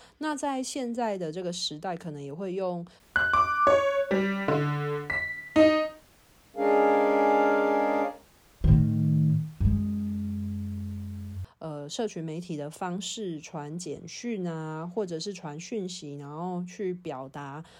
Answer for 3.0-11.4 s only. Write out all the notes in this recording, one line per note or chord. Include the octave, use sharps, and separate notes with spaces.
F#6
D6
C#5
G3
D3
B6
D#4
G#3 C#4 D4 G#4 A#4 F5
A2 D#3
F#2 G#3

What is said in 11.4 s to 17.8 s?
呃社群媒体的方式传简讯啊，或者是传讯息，然后去表达